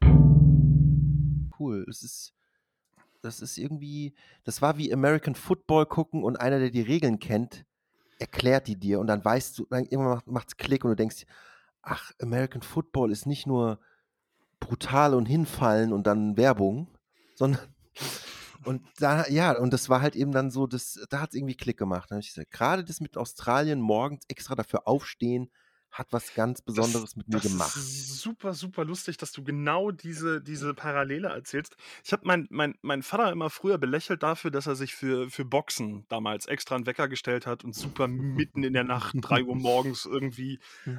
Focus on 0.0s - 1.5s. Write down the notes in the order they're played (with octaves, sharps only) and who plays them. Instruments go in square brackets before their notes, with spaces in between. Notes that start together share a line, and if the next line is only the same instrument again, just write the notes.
[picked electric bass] B1 E2 D3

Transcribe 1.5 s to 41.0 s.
cool. Es ist, das ist irgendwie, das war wie American Football gucken und einer, der die Regeln kennt, erklärt die dir und dann weißt du, dann irgendwann macht es Klick und du denkst, ach, American Football ist nicht nur brutal und hinfallen und dann Werbung, sondern und da, ja, und das war halt eben dann so, das, da hat es irgendwie Klick gemacht. Da ich gesagt, gerade das mit Australien morgens extra dafür aufstehen, hat was ganz Besonderes das, mit mir das gemacht. Ist super, super lustig, dass du genau diese, diese Parallele erzählst. Ich habe mein, mein, mein Vater immer früher belächelt dafür, dass er sich für, für Boxen damals extra einen Wecker gestellt hat und super mitten in der Nacht, 3 Uhr morgens irgendwie mhm.